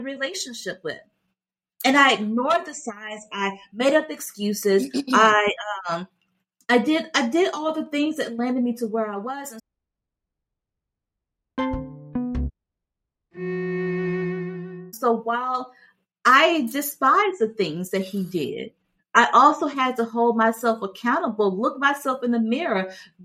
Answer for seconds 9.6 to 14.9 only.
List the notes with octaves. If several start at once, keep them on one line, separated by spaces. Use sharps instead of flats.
C4 C5 A5
D3
B3
C#2
F3 F#4